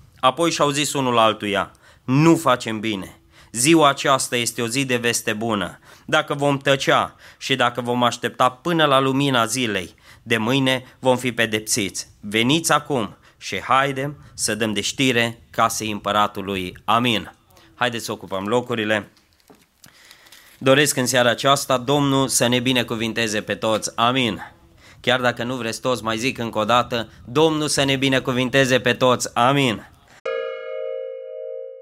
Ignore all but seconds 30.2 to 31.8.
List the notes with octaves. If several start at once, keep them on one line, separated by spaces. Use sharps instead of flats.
A#4 C5 D#5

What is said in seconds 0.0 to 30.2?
Apoi și-au zis unul altuia, nu facem bine. Ziua aceasta este o zi de veste bună. Dacă vom tăcea și dacă vom aștepta până la lumina zilei, de mâine vom fi pedepsiți. Veniți acum și haidem să dăm de știre casei împăratului. Amin. Haideți să ocupăm locurile. Doresc în seara aceasta Domnul să ne binecuvinteze pe toți. Amin. Chiar dacă nu vreți toți, mai zic încă o dată, Domnul să ne binecuvinteze pe toți. Amin.